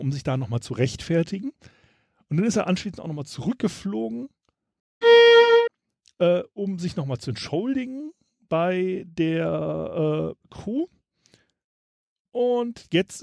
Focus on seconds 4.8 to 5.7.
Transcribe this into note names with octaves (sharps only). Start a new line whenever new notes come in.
A#4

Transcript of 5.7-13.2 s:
äh, um sich nochmal zu entschuldigen bei der äh, Crew. Und jetzt